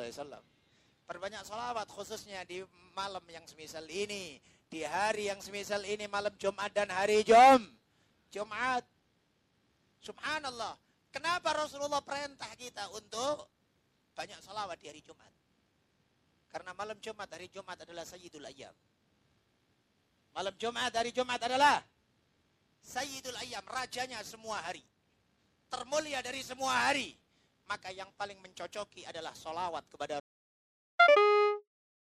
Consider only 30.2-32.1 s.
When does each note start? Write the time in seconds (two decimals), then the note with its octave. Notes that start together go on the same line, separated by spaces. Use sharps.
31.00 F5
31.08 D5
31.17 G#4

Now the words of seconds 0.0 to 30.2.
alaihi wasallam. Perbanyak salawat khususnya di malam yang semisal ini, di hari yang semisal ini malam Jumat dan hari Jum. Jumat. Subhanallah. Kenapa Rasulullah perintah kita untuk banyak salawat di hari Jumat? Karena malam Jumat, hari Jumat adalah Sayyidul Ayyam. Malam Jumat, hari Jumat adalah Sayyidul Ayyam, rajanya semua hari. Termulia dari semua hari. Maka yang paling mencocoki adalah solawat kepada